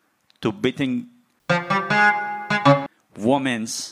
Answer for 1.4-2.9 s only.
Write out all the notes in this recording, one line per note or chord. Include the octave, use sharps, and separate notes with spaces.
F3
G3
G#3
G#3
C#3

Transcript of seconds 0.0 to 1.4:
to beating